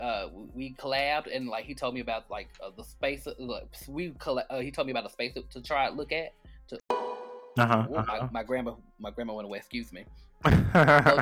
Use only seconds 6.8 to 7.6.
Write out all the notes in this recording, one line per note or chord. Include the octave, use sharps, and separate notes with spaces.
B4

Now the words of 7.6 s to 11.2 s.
Uh-huh, well, uh-huh. My, my grandma my grandma went away excuse me go